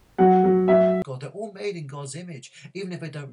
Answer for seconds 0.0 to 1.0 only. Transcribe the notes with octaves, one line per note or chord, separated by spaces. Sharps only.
F#3 F#5
F#3
F#3 E5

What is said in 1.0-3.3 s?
God. They're all made in God's image, even if they don't